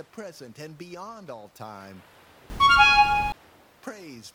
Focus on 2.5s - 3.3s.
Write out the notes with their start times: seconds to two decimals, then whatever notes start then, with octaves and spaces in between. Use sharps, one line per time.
2.60 C#6
2.69 F6
2.78 G#5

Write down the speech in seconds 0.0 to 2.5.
the present and beyond all time.